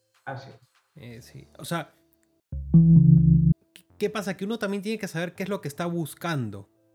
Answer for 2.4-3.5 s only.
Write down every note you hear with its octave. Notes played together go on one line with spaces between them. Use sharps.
C#2
E3
C#3
C#2